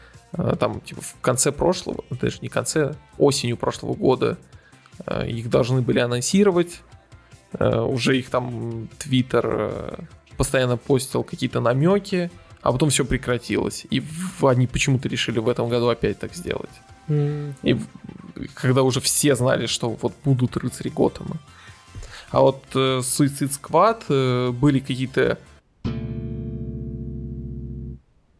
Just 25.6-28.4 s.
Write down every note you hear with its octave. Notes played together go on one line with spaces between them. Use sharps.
C2 A#2 D3 A3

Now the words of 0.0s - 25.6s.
А, там, типа, в конце прошлого, даже не конце, осенью прошлого года а, их должны были анонсировать. Уже их там Твиттер постоянно постил какие-то намеки, а потом все прекратилось. И они почему-то решили в этом году опять так сделать. Mm. И когда уже все знали, что вот будут рыцари Готэма. А вот э, Suicide Squad э, были какие-то